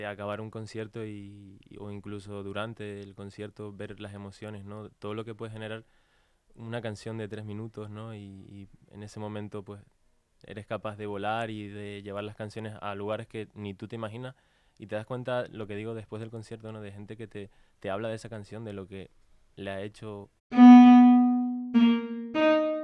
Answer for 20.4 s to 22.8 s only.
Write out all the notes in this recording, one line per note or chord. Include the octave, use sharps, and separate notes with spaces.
B3
A#3
D#4